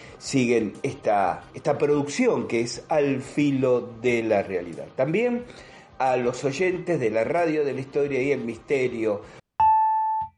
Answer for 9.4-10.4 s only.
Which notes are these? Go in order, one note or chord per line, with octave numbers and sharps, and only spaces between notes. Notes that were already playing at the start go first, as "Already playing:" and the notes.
A5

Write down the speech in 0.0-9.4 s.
siguen esta, esta producción que es al filo de la realidad. También a los oyentes de la radio de la historia y el misterio,